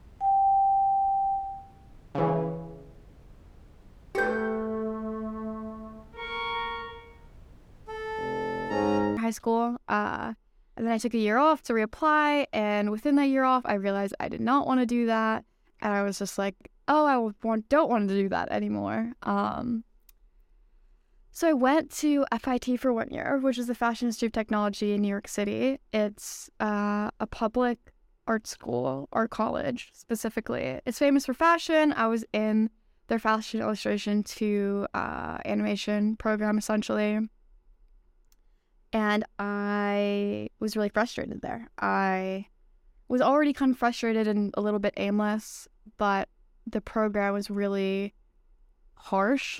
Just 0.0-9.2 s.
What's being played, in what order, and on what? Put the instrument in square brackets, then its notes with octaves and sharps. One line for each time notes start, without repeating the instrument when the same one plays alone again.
[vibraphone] G5
[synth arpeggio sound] C#3 E3
[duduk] A3 [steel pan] G4 B4 [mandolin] A4 G6
[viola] A#4 C#6
[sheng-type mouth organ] A4
[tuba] F1
[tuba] G#2 [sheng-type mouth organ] C#4 A#5